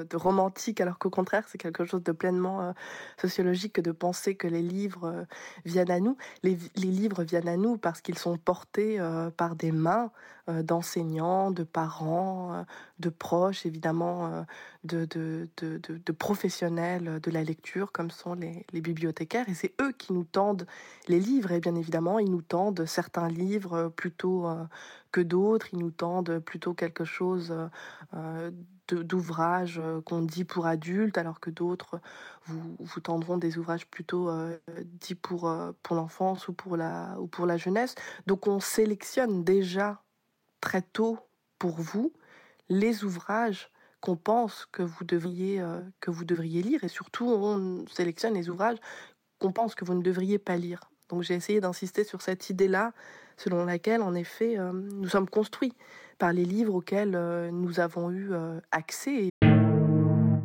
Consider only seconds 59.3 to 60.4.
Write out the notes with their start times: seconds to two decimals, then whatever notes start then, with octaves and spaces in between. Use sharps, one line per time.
59.42 A2 D#3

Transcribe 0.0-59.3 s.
mhm. romantique, alors qu'au contraire, c'est quelque chose de pleinement euh, sociologique de penser que les livres euh, viennent à nous. Les, livres viennent à nous parce qu'ils sont portés euh, par des mains d'enseignants, de parents, de proches, évidemment, de, de, de, professionnels de la lecture, comme sont les, les bibliothécaires. Et c'est eux qui nous tendent les livres. Et bien évidemment, ils nous tendent certains livres plutôt d'autres. Ils nous tendent plutôt quelque chose euh, d'ouvrages euh, qu'on dit pour adultes, alors que d'autres vous, tendront des ouvrages plutôt euh, dits pour, pour l'enfance ou, pour la, ou pour la jeunesse. Donc on sélectionne déjà très tôt pour vous les ouvrages qu'on pense que vous devriez que vous devriez lire et surtout on sélectionne les ouvrages qu'on pense que vous ne devriez pas lire. Donc j'ai essayé d'insister sur cette idée-là, selon laquelle, en effet, euh, nous sommes construits par les livres auxquels euh, nous avons eu euh, accès et